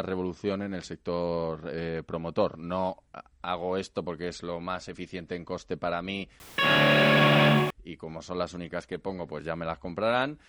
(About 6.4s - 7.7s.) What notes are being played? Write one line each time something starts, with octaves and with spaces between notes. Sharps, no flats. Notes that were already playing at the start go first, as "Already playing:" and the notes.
D2 C#5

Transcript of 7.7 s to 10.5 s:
y como son las únicas que pongo, pues ya me las comprarán,